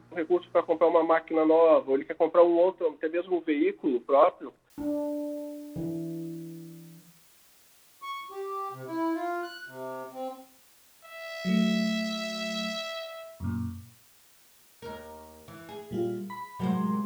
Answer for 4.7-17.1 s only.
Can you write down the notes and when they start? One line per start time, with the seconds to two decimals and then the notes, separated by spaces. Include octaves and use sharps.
4.78 D4
5.76 E3
8.02 C#6
8.31 G4
8.72 C3
8.88 E4
9.15 F4
9.43 F#6
9.66 C3
10.12 C4
11.04 E5
11.45 F#3 A3
13.40 F#2 A#2
14.82 D#2 A#4
15.48 E3
15.69 G#4
15.91 A#2 G3 F4
16.30 B5
16.59 A2 C3 F#3 G#3 A#4 C5